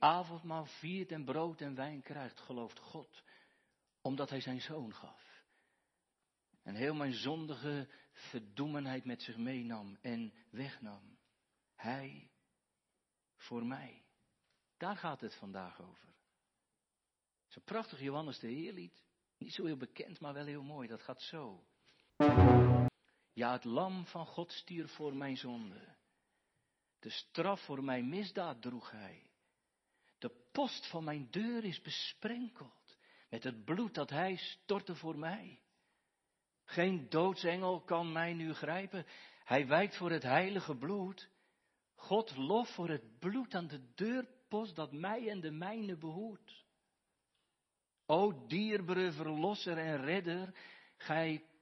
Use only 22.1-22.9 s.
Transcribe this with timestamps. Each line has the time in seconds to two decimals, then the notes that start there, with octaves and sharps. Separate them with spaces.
22.20 D3
22.29 B2
22.37 F#2
22.45 B2